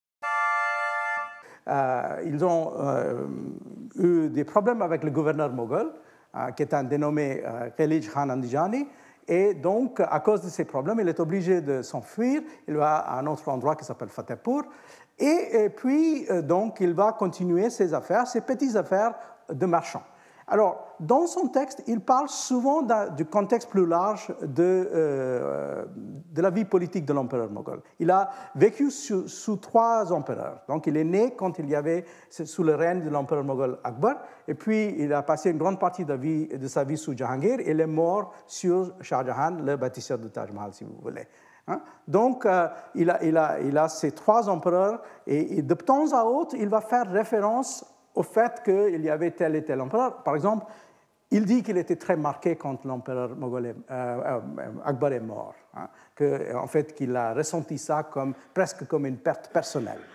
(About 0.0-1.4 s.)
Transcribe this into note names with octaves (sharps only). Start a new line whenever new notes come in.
D5 F5 A5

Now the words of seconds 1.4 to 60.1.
ils ont eu des problèmes avec le gouverneur moghol. Euh, qui est un dénommé euh, Khalid Khan Andijani. Et donc, à cause de ces problèmes, il est obligé de s'enfuir. Il va à un autre endroit qui s'appelle Fatehpur. Et, puis, euh, donc, il va continuer ses affaires, ses petites affaires de marchand. Alors, dans son texte, il parle souvent du contexte plus large de, euh, de la vie politique de l'empereur moghol. Il a vécu sous, trois empereurs. Donc, il est né quand il y avait sous le règne de l'empereur moghol Akbar, et puis il a passé une grande partie de, sa vie sous Jahangir, et il est mort sur Shah Jahan, le bâtisseur de Taj Mahal, si vous voulez. Hein. Donc, euh, il, a, il, ces trois empereurs, et de temps à autre, il va faire référence au fait qu'il y avait tel et tel empereur. Par exemple, il dit qu'il était très marqué quand l'empereur euh, euh, Akbar est mort, hein, en fait qu'il a ressenti ça comme, presque comme une perte personnelle.